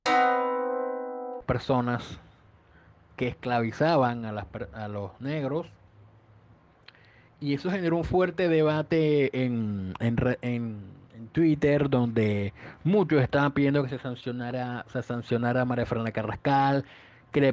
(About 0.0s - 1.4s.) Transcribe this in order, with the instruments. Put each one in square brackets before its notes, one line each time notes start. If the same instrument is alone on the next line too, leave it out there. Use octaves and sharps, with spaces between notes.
[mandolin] B3 C4 D#4 A#5